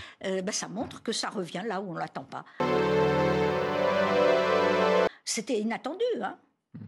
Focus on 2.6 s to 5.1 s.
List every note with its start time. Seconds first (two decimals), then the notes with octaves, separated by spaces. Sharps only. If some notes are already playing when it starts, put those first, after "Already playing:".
Already playing: E2 D3 F#3 A4 C5
3.40 G2 F#3 B4 D5
3.70 C5 E5
4.00 B4 D5
4.30 A4 C5